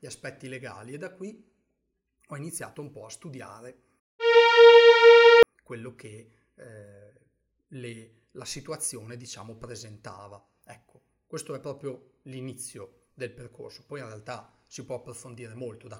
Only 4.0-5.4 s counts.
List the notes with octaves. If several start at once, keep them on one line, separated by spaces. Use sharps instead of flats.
A#4